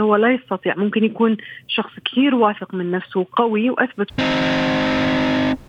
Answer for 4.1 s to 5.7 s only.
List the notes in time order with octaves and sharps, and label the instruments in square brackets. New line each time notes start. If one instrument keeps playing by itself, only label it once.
[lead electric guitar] C4 D#4